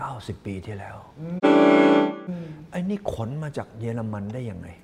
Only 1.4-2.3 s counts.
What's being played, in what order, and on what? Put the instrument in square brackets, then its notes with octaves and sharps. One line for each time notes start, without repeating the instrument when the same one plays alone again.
[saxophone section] E3 G3 A3 C#4 D4